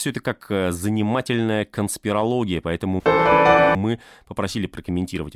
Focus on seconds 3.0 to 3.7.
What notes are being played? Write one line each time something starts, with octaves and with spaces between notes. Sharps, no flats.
E3 A4 C5
B4 D5
E3
D5 F#5
E3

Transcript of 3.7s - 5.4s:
мы попросили прокомментировать